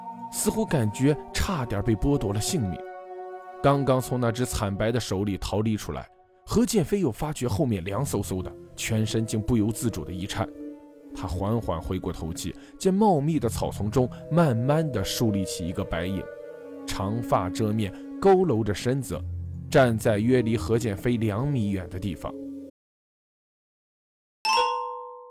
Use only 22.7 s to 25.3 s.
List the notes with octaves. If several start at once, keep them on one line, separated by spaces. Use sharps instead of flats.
B4 A5 A#5 C6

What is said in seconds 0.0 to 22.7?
似乎感觉差点被剥夺了性命。刚刚从那只惨白的手里逃离出来，何建飞又发觉后面凉飕飕的，全身竟不由自主的一颤。他缓缓回过头去，见茂密的草丛中慢慢的竖立起一个白影，长发遮面，佝偻着身子，站在约离何建飞两米远的地方。